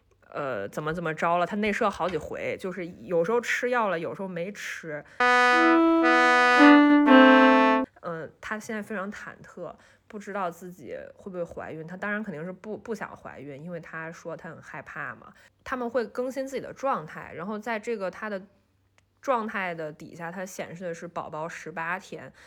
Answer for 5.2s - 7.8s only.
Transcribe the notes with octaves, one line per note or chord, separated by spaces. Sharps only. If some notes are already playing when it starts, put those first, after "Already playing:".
Already playing: B3
E4
B3
D4
A3 C4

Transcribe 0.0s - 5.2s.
呃怎么怎么着了？他内射好几回，就是有时候吃药了，有时候没吃。